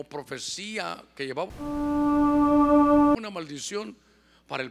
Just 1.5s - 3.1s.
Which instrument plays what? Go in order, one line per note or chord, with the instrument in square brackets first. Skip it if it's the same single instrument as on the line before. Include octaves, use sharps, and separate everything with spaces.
[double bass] D4